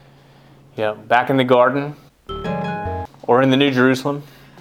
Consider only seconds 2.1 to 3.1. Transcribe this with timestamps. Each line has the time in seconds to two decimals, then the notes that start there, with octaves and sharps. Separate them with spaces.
2.29 D1 G4 E6 G7
2.44 G#2 D3 F3 G3 A4 C#5 D5 G#5
2.64 G#4 G#5 F#6
2.85 F2 A#4 E5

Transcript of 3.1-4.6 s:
or in the New Jerusalem,